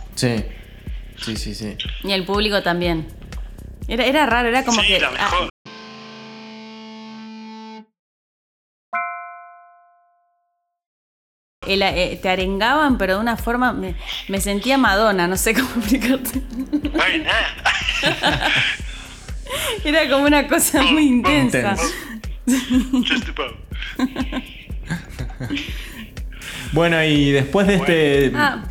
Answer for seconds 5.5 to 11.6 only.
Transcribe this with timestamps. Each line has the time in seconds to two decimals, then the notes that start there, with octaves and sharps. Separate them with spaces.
5.67 A3 C5
8.93 F5 C6 E6 F#6 C7 D7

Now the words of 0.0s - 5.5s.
Sí. Sí, sí, sí. Y el público también. Era, era raro, era como Sí, que la mejor.